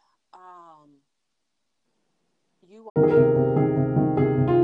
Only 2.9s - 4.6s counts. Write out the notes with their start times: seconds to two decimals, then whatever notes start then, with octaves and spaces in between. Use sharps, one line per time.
2.96 D#3 A#4
3.03 G#4
3.11 A#4
3.17 C3
3.36 C3
3.56 D#3 G#4
3.76 C3
3.96 D#3
4.17 C3 G#4
4.38 C3
4.48 F4